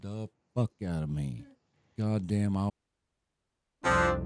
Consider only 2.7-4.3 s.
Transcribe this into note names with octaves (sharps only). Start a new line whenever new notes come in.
C2 F2 F3 C4 D4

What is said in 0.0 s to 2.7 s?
the fuck out of me. God damn, I